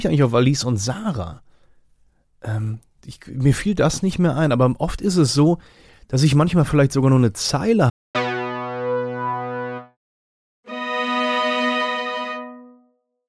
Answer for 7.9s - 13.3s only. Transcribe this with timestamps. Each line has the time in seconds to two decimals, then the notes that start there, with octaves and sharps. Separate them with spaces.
8.15 B2 B3
10.69 B3 D#5 B5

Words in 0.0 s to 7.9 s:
ich eigentlich auf Alice und Sarah? Ähm, ich, mir fiel das nicht mehr ein, aber oft ist es so, dass ich manchmal vielleicht sogar nur eine Zeile